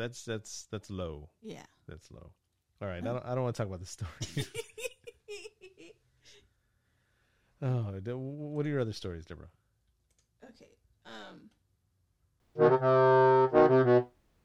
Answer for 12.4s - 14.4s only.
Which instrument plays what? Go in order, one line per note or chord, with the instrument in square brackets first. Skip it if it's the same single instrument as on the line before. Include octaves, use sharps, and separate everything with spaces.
[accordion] B2 D#3
C3
C3
B2 D#3
C3
B2